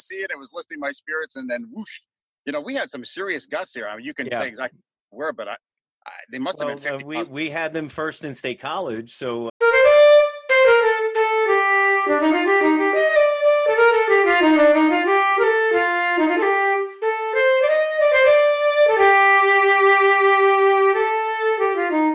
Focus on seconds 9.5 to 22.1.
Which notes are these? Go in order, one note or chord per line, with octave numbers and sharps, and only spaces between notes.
A#4
C5
D5
C5
A#4
A4
A4
G4
D4
D#4
F4
G4
D#4
G4
D#5
D#5
D5
D5
A4
A#4
A4
G4
F4
D#4
D4
D#4
F4
G4
A#4
A4
F4
D#4
F4
A4
G4
A4
C5
D5
D#5
D5
C5
D5
A4
G4
A4
G4
F4
D#4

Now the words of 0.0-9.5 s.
see it. It was lifting my spirits. And then whoosh, you know, we had some serious gusts here. I mean, you can yeah. say exactly where, but I, they must have well, been 50 uh, we, we had them first in state college so